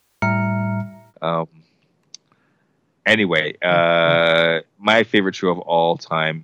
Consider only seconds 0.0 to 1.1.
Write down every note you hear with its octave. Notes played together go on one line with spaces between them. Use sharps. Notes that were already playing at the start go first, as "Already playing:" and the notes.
A2 G3 E5 A#5 F6 C#7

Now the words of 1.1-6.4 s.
Um, anyway, uh, my favorite show of all time.